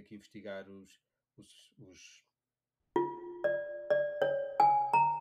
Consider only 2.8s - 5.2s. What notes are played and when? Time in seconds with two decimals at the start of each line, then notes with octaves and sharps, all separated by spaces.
2.96 F4
3.44 D5
3.91 D5
4.22 C#5
4.60 G#5
4.93 A#5